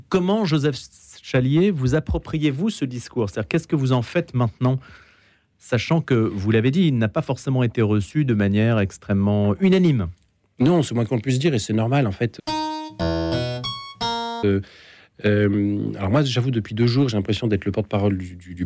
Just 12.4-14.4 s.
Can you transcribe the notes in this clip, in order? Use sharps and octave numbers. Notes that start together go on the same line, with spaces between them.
D#4
E2
B2
C#6
A#3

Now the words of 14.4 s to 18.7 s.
euh, euh, alors moi, j'avoue, depuis deux jours, j'ai l'impression d'être le porte-parole du, du- du